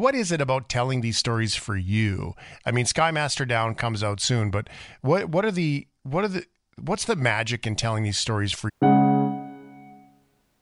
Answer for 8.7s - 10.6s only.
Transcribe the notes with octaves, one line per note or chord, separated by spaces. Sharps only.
C#3 G#3 F#5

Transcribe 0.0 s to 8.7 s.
What is it about telling these stories for you? I mean, Skymaster Down comes out soon, but what what are the what are the what's the magic in telling these stories for